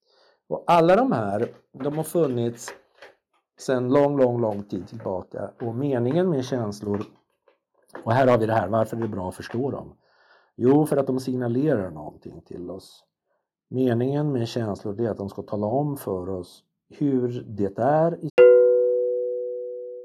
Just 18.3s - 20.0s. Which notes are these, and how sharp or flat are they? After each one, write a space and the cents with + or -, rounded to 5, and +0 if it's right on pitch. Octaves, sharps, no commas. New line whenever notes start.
F#4 +10 B4 +0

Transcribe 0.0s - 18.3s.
Och alla de här, de har funnits sedan lång, lång, lång tid tillbaka och meningen med känslor och här har vi det här, varför är det bra att förstå dem? Jo, för att de signalerar någonting till oss. Meningen med känslor är att de ska tala om för oss hur det är i